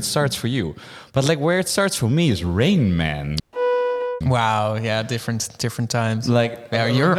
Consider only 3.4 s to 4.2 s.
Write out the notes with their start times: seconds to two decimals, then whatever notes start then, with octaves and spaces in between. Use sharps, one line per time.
3.55 B4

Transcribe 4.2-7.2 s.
wow, yeah, different different times. Like Yeah, you're